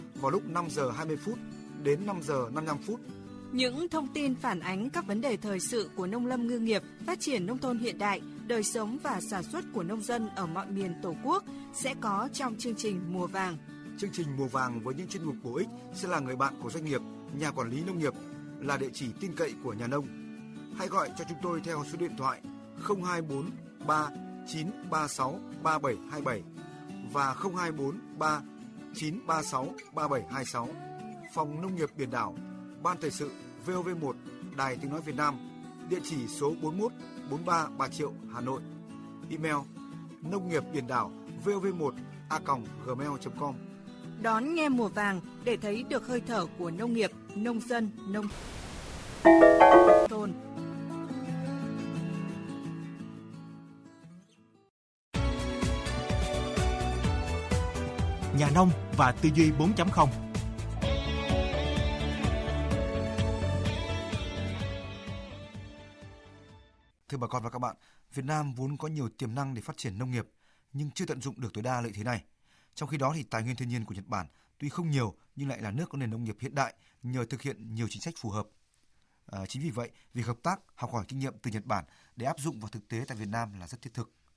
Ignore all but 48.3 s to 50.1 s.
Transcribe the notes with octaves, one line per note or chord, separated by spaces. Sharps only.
E4 F#4 E5 F5 G#5
G#4 B4 D#5 E5
C#5 D5 F#5 G#5 A5 C#6
F4 A4 C#5 F5 C#6
A4 D#5 F5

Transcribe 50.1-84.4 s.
thôn. Nhà nông và tư duy 4.0 Thưa bà con và các bạn, Việt Nam vốn có nhiều tiềm năng để phát triển nông nghiệp nhưng chưa tận dụng được tối đa lợi thế này. Trong khi đó thì tài nguyên thiên nhiên của Nhật Bản tuy không nhiều nhưng lại là nước có nền nông nghiệp hiện đại nhờ thực hiện nhiều chính sách phù hợp. À, chính vì vậy, việc hợp tác, học hỏi kinh nghiệm từ Nhật Bản để áp dụng vào thực tế tại Việt Nam là rất thiết thực.